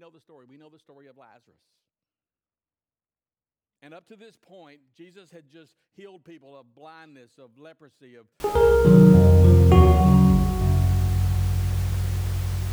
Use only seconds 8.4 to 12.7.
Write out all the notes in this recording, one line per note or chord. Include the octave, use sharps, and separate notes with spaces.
G#4
C2 A#4
C3 D#3 F#3
F2
C3 F3
D#2 F#4
C#3 F#3
G#1
F#2 C#3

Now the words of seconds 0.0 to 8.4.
know the story. We know the story of Lazarus. And up to this point, Jesus had just healed people of blindness, of leprosy, of,